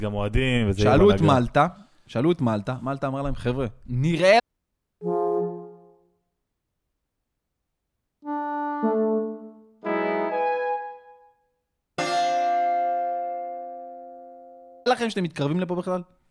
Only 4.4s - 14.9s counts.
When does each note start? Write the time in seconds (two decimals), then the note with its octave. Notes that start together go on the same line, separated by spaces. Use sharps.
5.02 F3 G#4
8.25 D4
8.83 A3
9.85 F#3 G#3 B3 D#4 E4
10.31 B4 G#5
11.98 C4 D4 F4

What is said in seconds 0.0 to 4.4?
גם אוהדים, וזה... יהיה שאלו את. מלטה, שאלו את מלטה, מלטה אמר להם, חבר'ה, נראה